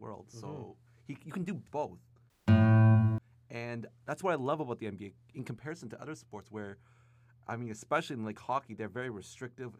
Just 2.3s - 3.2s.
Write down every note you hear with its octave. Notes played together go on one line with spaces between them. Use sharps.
A2